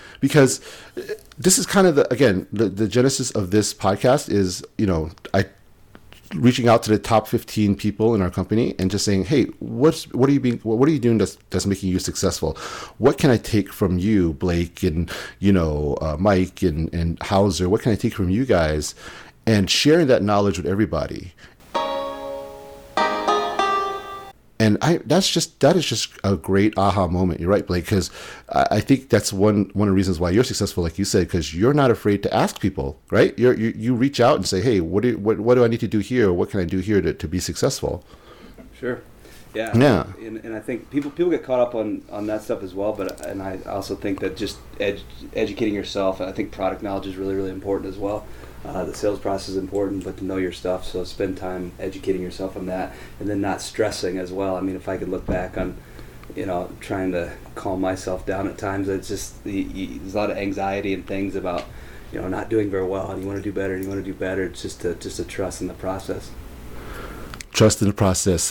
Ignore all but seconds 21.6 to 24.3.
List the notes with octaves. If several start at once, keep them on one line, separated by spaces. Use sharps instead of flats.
G#3 C#4 A#4 C#5
G#3 C4 D#4 G4 A#4
F4 G#4
G4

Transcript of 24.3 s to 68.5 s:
and I that's just that is just a great aha moment. You're right, Blake, because I, I think that's one one of the reasons why you're successful, like you said, because you're not afraid to ask people, right? You're, you you reach out and say, hey, what do what what do I need to do here? What can I do here to, to be successful? Sure. Yeah. Yeah. And, and I think people people get caught up on, on that stuff as well, but and I also think that just ed, educating yourself, I think product knowledge is really really important as well. Uh, the sales process is important, but to know your stuff, so spend time educating yourself on that, and then not stressing as well. I mean, if I could look back on, you know, trying to calm myself down at times, it's just you, you, there's a lot of anxiety and things about, you know, not doing very well, and you want to do better, and you want to do better. It's just to just to trust in the process trust in the process.